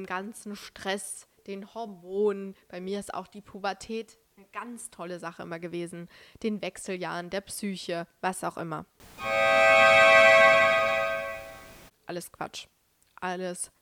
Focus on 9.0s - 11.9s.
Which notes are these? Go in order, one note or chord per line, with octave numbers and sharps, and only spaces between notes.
C#5 E5 G5 C#6 D#6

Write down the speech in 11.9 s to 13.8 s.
Alles Quatsch. Alles